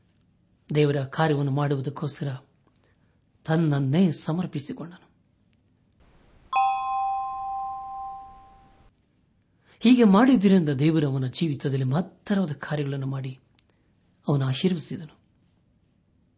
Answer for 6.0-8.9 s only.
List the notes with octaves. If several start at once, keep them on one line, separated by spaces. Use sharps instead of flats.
G5 C6